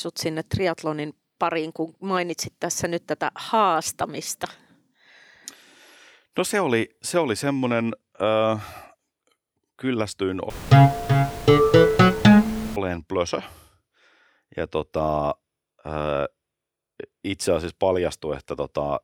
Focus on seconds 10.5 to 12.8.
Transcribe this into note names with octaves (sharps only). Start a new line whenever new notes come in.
C#3
C#3
D3
E3
F#3
G#3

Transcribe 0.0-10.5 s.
sut sinne triatlonin pariin, kun mainitsit tässä nyt tätä haastamista? No se oli, se oli semmoinen, äh, kyllästyin